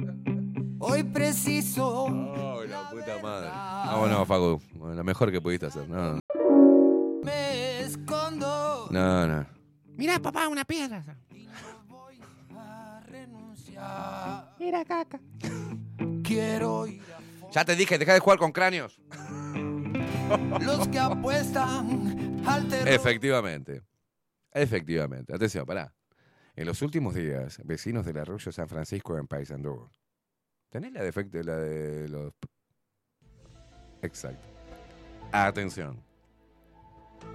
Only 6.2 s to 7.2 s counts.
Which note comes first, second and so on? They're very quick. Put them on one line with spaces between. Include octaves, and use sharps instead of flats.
D5 E4 A#4 F#4 C#4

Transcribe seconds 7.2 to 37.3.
me escondo. No, no. Mira, papá, una piedra. Mira, caca. Quiero ir Ya te dije, deja de jugar con cráneos. a los que apuestan al terror. Efectivamente. Efectivamente. Atención, pará. En los últimos días, vecinos del arroyo San Francisco en Paysandú. ¿Tenés la defecto la de los. Exacto. Atención.